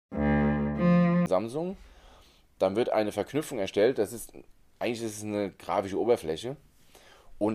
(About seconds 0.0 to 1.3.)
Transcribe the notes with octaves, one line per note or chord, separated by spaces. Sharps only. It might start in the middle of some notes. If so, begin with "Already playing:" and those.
D2
F3